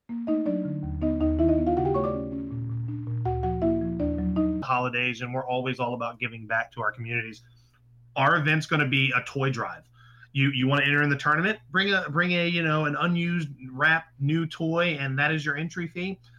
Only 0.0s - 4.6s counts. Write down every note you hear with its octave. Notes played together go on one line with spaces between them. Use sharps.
A#3
A3 D#4 D#5
F#3 D4 D5
D3
D#2
B3 D#4 D#5
D#2 D#4 D#5
D#3 E4 E5
D#4 D#5
B3
F4 F5
C#3 F#4 F#5
G4 G5
A3 C#5 C#6
D5 D6
C#4
C#4
A#2
A#2
D4
A#2
D2 F#4 F#5
F3 F#4 F#5
A#3 E4 E5
F3
D#2 D4 D5
F#3
D#4 D#5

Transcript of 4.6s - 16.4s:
holidays and we're always all about giving back to our communities our event's going to be a toy drive you you want to enter in the tournament bring a bring a you know an unused wrap new toy and that is your entry fee.